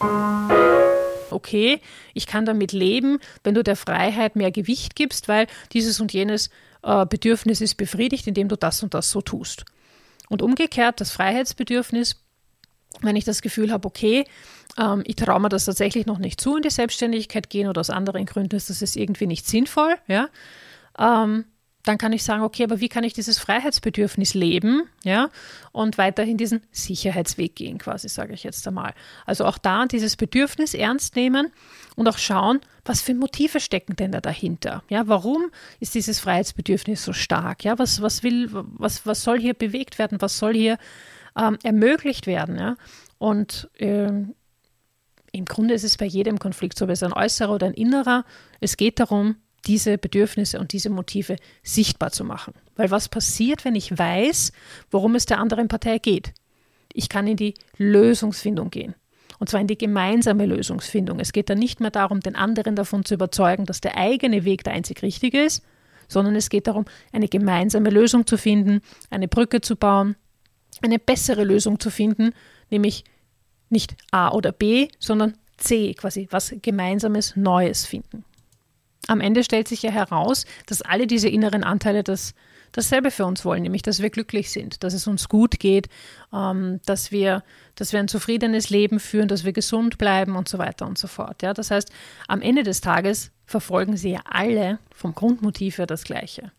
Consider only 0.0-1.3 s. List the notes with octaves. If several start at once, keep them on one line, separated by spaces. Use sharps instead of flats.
G#3 C6
F4 G#4 B4 D#5
C#5